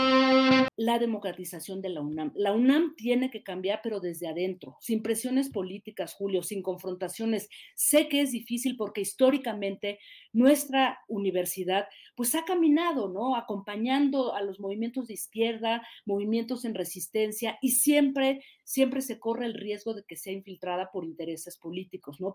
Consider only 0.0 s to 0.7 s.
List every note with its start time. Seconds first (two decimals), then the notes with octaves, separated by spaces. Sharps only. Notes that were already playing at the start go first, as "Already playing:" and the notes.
Already playing: C4
0.51 C4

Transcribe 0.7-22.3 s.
la democratización de la UNAM. La UNAM tiene que cambiar, pero desde adentro, sin presiones políticas, Julio, sin confrontaciones. Sé que es difícil porque históricamente nuestra universidad pues ha caminado, ¿no? Acompañando a los movimientos de izquierda, movimientos en resistencia y siempre, siempre se corre el riesgo de que sea infiltrada por intereses políticos, ¿no?